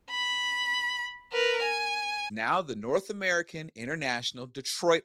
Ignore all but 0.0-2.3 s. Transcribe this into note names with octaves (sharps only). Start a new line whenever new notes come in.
B5
A#4 B4
G#5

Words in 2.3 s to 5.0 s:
now the North American International Detroit